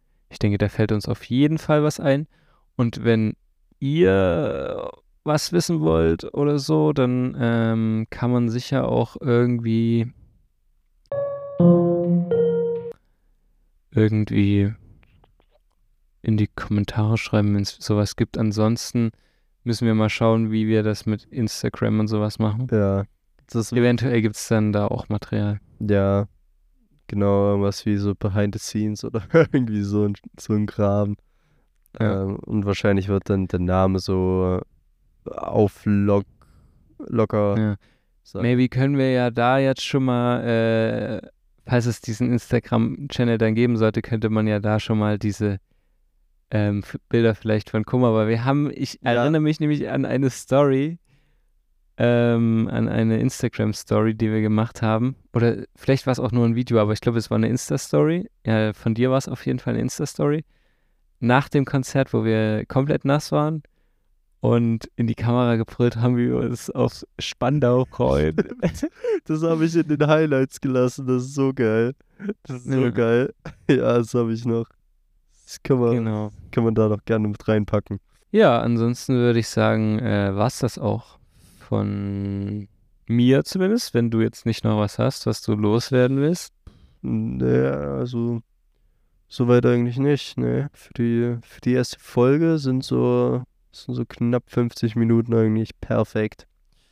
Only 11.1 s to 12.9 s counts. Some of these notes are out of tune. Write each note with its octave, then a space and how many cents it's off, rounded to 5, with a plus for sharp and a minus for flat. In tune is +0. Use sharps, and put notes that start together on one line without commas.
C#5 +30
F3 -15
A#4 +10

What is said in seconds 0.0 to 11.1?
ich denke, da fällt uns auf jeden Fall was ein. Und wenn ihr was wissen wollt oder so, dann ähm, kann man sicher auch irgendwie